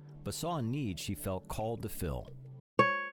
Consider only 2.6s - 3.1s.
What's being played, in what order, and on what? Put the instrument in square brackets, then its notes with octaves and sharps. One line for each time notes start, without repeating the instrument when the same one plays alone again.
[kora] C#5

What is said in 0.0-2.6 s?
but saw a need she felt called to fill.